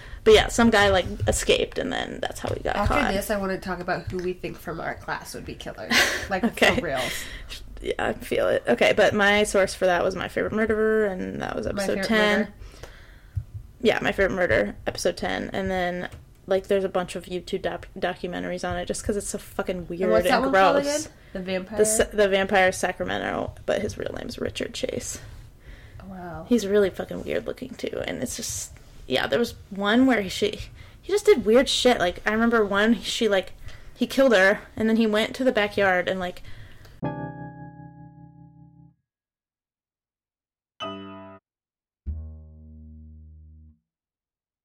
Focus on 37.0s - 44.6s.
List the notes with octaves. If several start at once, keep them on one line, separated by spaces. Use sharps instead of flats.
D2 C3 E3 D4 G#5 G#6
G2 E5 D#6 E7 F#7
D#2 A#3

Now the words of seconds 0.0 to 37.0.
but yeah some guy like escaped and then that's how he got After caught this, I want to talk about who we think from our class would be killers. Like, Okay. for reals. yeah i feel it okay but my source for that was my favorite murderer and that was episode 10 murder. yeah my favorite murder episode 10 and then like there's a bunch of youtube doc- documentaries on it just because it's so fucking weird And and gross? The vampire. the, the vampire sacramento but his real name's richard chase oh, wow. he's really fucking weird looking too and it's just yeah there was one where he she he just did weird shit like i remember one she like he killed her and then he went to the backyard and like